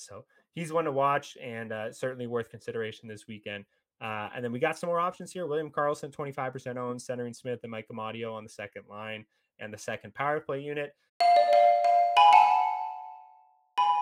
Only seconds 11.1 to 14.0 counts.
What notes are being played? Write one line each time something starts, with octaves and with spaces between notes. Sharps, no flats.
F5
D5
F5
F5
G#5 B5
F#5 A5
G#5 B5